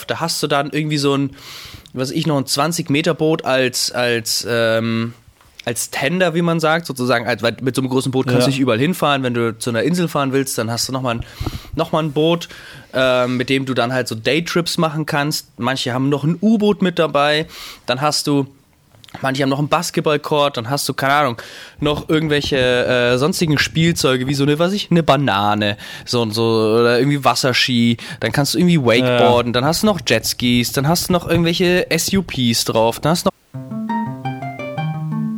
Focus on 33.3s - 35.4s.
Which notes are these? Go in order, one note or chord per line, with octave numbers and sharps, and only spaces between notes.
C3
A3
A3 A#5
C3
C3 G5
C3 F5
C3 D5
D#3 G5
D#3
A3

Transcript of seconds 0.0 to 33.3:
Da hast du dann irgendwie so ein, was ich noch ein 20 Meter Boot als als ähm, als Tender, wie man sagt, sozusagen, weil mit so einem großen Boot kannst ja. du nicht überall hinfahren. Wenn du zu einer Insel fahren willst, dann hast du nochmal ein, noch ein Boot, äh, mit dem du dann halt so Daytrips machen kannst. Manche haben noch ein U-Boot mit dabei. Dann hast du Manche haben noch einen Basketballcourt, dann hast du, keine Ahnung, noch irgendwelche äh, sonstigen Spielzeuge, wie so eine, was ich, eine Banane, so und so, oder irgendwie Wasserski, dann kannst du irgendwie Wakeboarden, ja. dann hast du noch Jetskis, dann hast du noch irgendwelche SUPs drauf, dann hast du